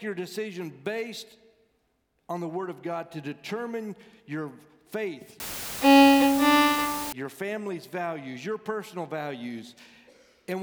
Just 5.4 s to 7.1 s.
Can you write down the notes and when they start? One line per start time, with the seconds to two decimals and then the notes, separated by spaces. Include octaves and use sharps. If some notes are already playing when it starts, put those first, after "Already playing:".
5.82 C#4
6.39 D4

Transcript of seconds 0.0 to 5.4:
your decision based on the Word of God to determine your faith,